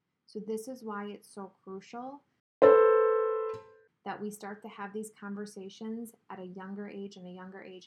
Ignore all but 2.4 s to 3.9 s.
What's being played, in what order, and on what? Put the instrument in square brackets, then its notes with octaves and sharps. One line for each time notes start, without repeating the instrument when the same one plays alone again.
[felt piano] A4 B4 C5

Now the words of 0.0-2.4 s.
So, this is why it's so crucial